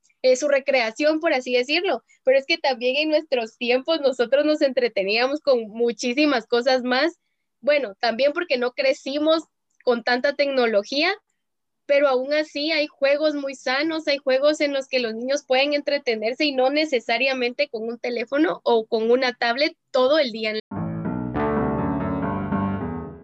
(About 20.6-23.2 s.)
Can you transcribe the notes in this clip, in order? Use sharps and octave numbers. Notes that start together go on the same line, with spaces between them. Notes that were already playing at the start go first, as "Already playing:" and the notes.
G2
A1 A2
B1 B2
D2 D3 A3
C2 C3
F#2
F#2
G1 G2
G1 G2
E2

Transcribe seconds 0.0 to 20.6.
eh, su recreación, por así decirlo, pero es que también en nuestros tiempos nosotros nos entreteníamos con muchísimas cosas más. Bueno, también porque no crecimos con tanta tecnología, pero aún así hay juegos muy sanos, hay juegos en los que los niños pueden entretenerse y no necesariamente con un teléfono o con una tablet todo el día en